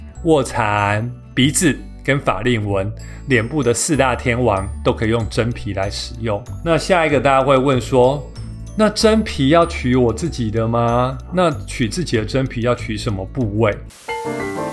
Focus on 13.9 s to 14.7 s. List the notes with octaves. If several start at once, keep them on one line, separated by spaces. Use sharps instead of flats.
A#4 A5 C7 F#7
C3 A3 A#3 D4
G2 G4 B6
D#3 A3 C4 E4 C5 D5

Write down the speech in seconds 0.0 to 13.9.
卧蚕、鼻子。跟法令纹、脸部的四大天王都可以用真皮来使用。那下一个大家会问说，那真皮要取我自己的吗？那取自己的真皮要取什么部位？